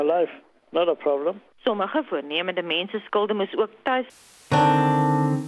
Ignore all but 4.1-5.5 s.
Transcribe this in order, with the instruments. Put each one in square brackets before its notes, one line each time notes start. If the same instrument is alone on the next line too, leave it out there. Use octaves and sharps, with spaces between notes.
[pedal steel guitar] D3 D#3 C4 [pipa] F#3 D4